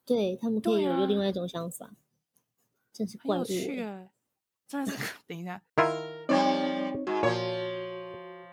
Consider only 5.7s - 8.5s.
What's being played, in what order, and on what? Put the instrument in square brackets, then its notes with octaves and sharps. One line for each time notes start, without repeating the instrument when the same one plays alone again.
[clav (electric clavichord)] D#3 E4 F4 [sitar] A#4
[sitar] F3 G3 D5 [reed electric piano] C4 D#4 C#5
[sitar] G#2 [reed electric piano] F#4
[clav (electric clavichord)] A#2 [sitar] F3 C#5